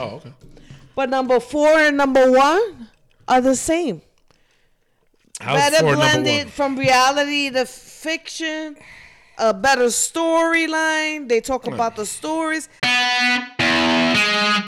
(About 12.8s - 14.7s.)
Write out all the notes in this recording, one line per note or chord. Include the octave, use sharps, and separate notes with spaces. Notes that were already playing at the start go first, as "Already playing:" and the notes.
B3
E2
G#3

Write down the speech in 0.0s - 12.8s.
Oh, okay. But number four and number one are the same. How's better blended from reality to fiction. A better storyline. They talk about the stories.